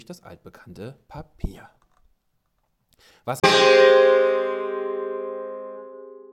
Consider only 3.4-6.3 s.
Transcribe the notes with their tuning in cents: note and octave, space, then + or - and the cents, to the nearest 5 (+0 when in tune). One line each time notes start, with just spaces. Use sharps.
G#3 +0 C4 +0 G4 +0